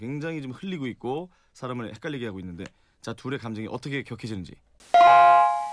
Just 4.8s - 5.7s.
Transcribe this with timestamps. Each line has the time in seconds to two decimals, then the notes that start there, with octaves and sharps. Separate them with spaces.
4.94 F5
5.01 C6
5.07 G#5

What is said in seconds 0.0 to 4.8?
굉장히 좀 흘리고 있고 사람을 헷갈리게 하고 있는데 자, 둘의 감정이 어떻게 격해지는지